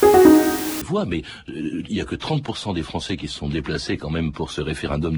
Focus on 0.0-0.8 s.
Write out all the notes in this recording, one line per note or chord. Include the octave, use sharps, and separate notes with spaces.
G#4
F#4
D#4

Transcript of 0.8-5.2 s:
voix, mais il y a que 30% des Français qui se sont déplacés quand même pour ce référendum